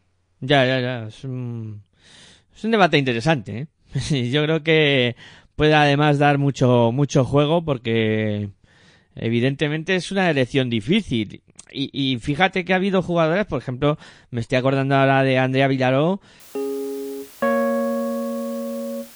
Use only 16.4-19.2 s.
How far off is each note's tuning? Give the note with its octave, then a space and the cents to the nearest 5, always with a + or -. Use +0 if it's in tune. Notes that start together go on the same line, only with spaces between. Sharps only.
C#4 -20 G#4 -10
A#3 +5 C#5 +0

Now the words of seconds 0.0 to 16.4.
Ya, ya, ya. Es un, debate interesante. ¿eh? Yo creo que puede además dar mucho, mucho juego porque evidentemente es una elección difícil. Y, fíjate que ha habido jugadores, por ejemplo, me estoy acordando ahora de Andrea Villaró,